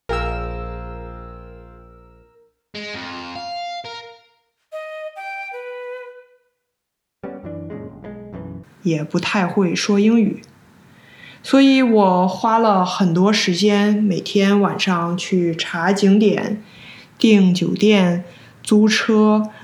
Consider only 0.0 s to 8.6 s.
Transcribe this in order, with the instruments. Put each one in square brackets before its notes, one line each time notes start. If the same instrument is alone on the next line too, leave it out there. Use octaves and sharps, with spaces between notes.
[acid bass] A#1 [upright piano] F4 G#4 G5 [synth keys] A#4 E6
[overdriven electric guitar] G#3
F2
F5
A#4
[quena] D#5
G5
B4
[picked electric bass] G3 B3 C#4
F#2 E3 D4
F#2 A#2 C#3 G#3
G1
B1 E3 G#3
B1 F#2 D#3 E3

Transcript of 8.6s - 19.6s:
也不太会说英语，所以我花了很多时间，每天晚上去查景点、订酒店、租车、